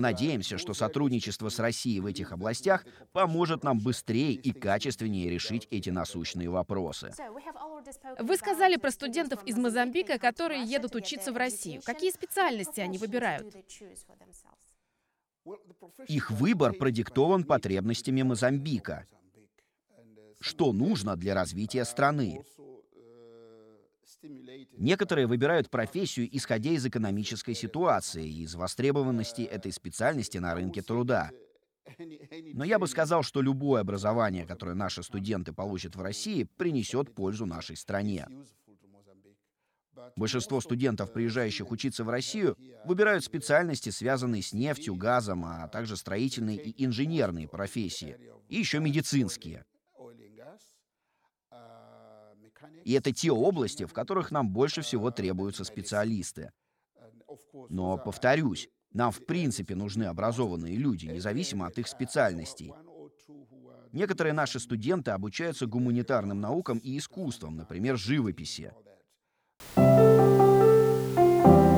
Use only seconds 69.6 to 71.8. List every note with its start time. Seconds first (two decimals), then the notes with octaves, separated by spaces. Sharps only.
69.77 C3 G3 C4 E5
69.97 A4
70.19 G4
70.39 G4
70.61 A4
71.17 F4
71.40 F4
71.44 E2 E3 G3 C4 G4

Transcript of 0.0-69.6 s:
надеемся, что сотрудничество с Россией в этих областях поможет нам быстрее и качественнее решить эти насущные вопросы. Вы сказали про студентов из Мозамбика, которые едут учиться в Россию. Какие специальности они выбирают? Их выбор продиктован потребностями Мозамбика. Что нужно для развития страны? Некоторые выбирают профессию, исходя из экономической ситуации и из востребованности этой специальности на рынке труда. Но я бы сказал, что любое образование, которое наши студенты получат в России, принесет пользу нашей стране. Большинство студентов, приезжающих учиться в Россию, выбирают специальности, связанные с нефтью, газом, а также строительные и инженерные профессии, и еще медицинские. И это те области, в которых нам больше всего требуются специалисты. Но, повторюсь, нам в принципе нужны образованные люди, независимо от их специальностей. Некоторые наши студенты обучаются гуманитарным наукам и искусствам, например, живописи.